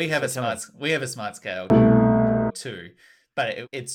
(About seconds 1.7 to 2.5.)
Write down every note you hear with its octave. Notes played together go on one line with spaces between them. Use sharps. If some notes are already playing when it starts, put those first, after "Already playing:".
Already playing: C2 B2 A3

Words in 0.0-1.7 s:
we have a So me. smart we have a smart scale